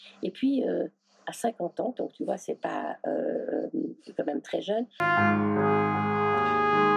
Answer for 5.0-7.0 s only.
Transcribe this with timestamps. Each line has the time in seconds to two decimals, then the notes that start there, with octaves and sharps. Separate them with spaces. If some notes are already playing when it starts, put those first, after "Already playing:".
Already playing: G#1 F4
5.17 G#2 G#3
5.55 G#1 G#4
5.94 G#2 G#3
6.34 D#2
6.73 D#3 G#3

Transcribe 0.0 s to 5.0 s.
Et puis à 50 ans, donc tu vois, c'est pas quand même très jeune,